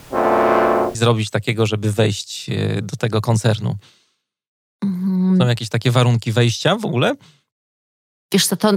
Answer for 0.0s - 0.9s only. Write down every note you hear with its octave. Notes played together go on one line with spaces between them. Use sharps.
F#2 B2 A3 C4 D4 F4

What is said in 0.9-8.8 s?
zrobić takiego, żeby wejść e, do tego koncernu? Mhm. Są jakieś takie warunki wejścia w ogóle? Wiesz co, to,